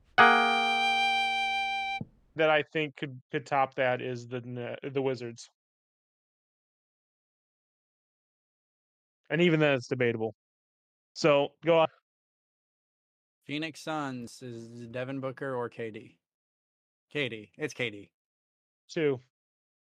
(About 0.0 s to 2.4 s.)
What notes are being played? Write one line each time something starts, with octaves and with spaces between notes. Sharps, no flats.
A#3 G#4 F#5 G5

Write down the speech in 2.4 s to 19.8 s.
that I think could could top that is the the Wizards, and even then, it's debatable. So go on. Phoenix Suns is Devin Booker or KD. KD. It's KD. Two.